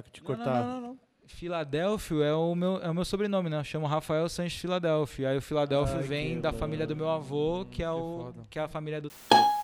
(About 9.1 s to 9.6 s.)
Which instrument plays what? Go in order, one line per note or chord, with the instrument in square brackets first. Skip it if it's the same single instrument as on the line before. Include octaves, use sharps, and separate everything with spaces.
[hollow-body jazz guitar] G#5